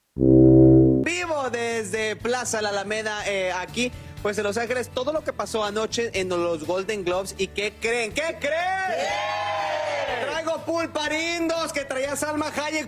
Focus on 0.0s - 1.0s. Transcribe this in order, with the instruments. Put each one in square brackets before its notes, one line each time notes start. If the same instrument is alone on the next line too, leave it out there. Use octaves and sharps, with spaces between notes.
[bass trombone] C2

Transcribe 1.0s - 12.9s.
vivo desde Plaza La Alameda, eh, aquí, pues en Los Ángeles, todo lo que pasó anoche en los Golden Globes y qué creen, ¿qué creen? Traigo pulparindos que traía Salma Hayek